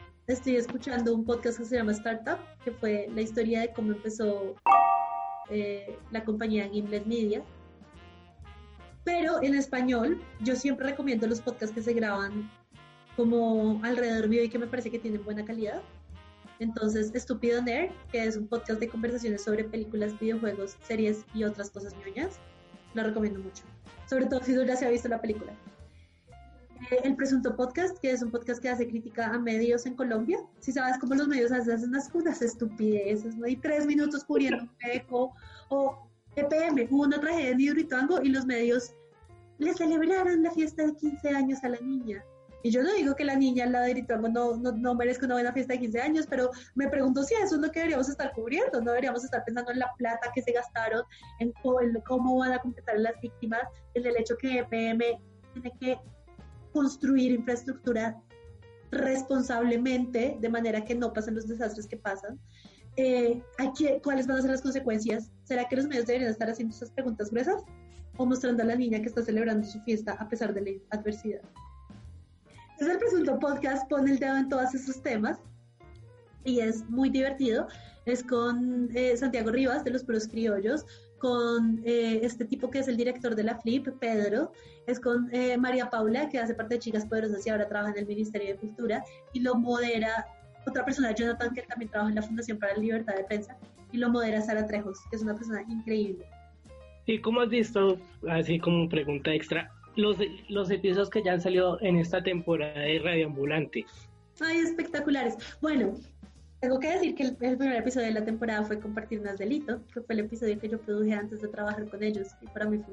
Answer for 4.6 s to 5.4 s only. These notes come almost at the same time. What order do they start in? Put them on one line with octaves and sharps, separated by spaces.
A#5 G5 D6 F5